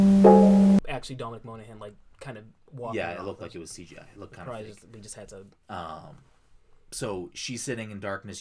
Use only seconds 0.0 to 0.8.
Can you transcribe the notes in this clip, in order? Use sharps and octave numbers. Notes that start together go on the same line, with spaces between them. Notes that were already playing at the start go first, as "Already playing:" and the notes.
Already playing: G3
F#4 A4 C5 D#5 G#5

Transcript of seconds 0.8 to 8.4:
actually Dominic Monaghan, like kind of walking. Yeah, it looked like it was CGI. It looked kind of just, we just had to. Um, so she's sitting in darkness.